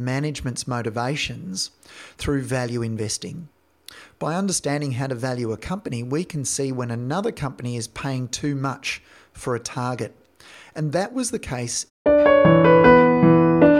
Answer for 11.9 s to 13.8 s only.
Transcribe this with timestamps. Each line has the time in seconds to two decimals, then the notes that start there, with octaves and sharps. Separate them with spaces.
12.06 D4 D5
12.26 C#5
12.45 E3 C#5
12.64 B4
12.84 B3 B4
13.23 E3
13.62 D4